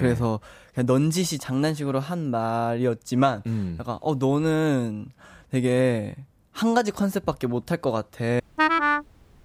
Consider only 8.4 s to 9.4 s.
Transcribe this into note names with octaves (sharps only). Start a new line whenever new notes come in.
D#4
E4
D4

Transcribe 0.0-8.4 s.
그래서 그냥 넌지시 장난식으로 한 말이었지만 음. 약간 어 너는 되게 한 가지 컨셉밖에 못 할 것 같아.